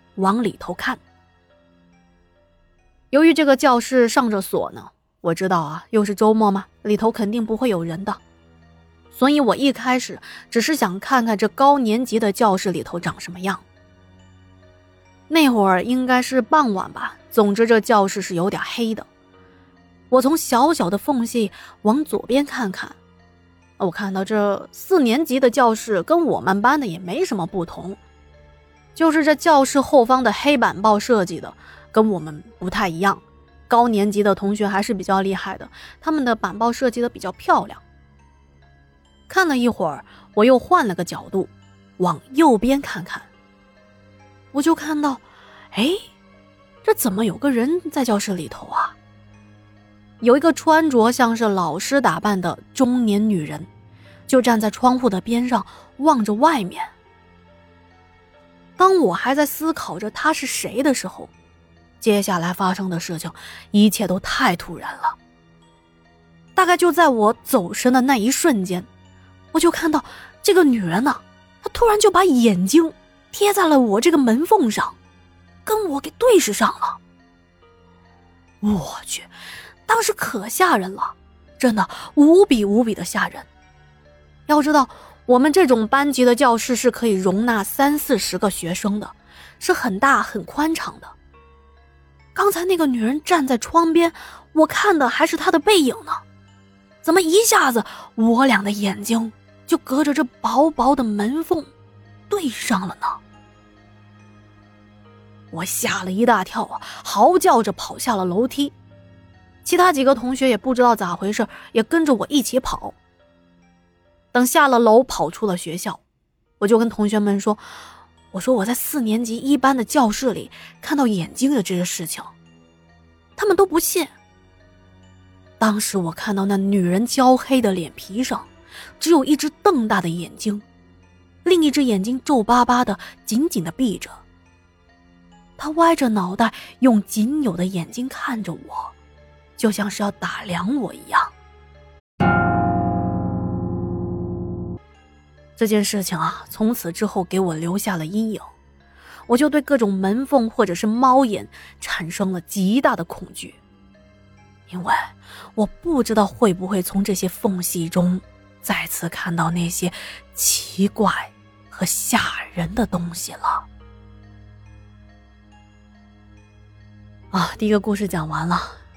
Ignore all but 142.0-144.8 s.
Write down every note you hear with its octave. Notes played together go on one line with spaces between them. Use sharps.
D#1 A#1 F#2 C4 F#4 F5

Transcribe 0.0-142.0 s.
往里头看。由于这个教室上着锁呢，我知道啊，又是周末嘛，里头肯定不会有人的，所以我一开始只是想看看这高年级的教室里头长什么样。那会儿应该是傍晚吧。总之，这教室是有点黑的。我从小小的缝隙往左边看看，我看到这四年级的教室跟我们班的也没什么不同，就是这教室后方的黑板报设计的跟我们不太一样。高年级的同学还是比较厉害的，他们的板报设计的比较漂亮。看了一会儿，我又换了个角度，往右边看看，我就看到，哎。这怎么有个人在教室里头啊？有一个穿着像是老师打扮的中年女人，就站在窗户的边上望着外面。当我还在思考着她是谁的时候，接下来发生的事情一切都太突然了。大概就在我走神的那一瞬间，我就看到这个女人呢，她突然就把眼睛贴在了我这个门缝上。跟我给对视上了，我去，当时可吓人了，真的无比无比的吓人。要知道，我们这种班级的教室是可以容纳三四十个学生的，是很大很宽敞的。刚才那个女人站在窗边，我看的还是她的背影呢，怎么一下子我俩的眼睛就隔着这薄薄的门缝对上了呢？我吓了一大跳啊，嚎叫着跑下了楼梯。其他几个同学也不知道咋回事，也跟着我一起跑。等下了楼，跑出了学校，我就跟同学们说：“我说我在四年级一班的教室里看到眼睛的这个事情。”他们都不信。当时我看到那女人焦黑的脸皮上，只有一只瞪大的眼睛，另一只眼睛皱巴巴的，紧紧的闭着。他歪着脑袋，用仅有的眼睛看着我，就像是要打量我一样。